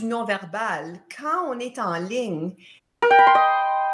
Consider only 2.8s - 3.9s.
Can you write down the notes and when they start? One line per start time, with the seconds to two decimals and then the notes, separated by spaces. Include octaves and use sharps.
3.02 A#4
3.11 G5
3.19 B5
3.27 C6
3.35 D#5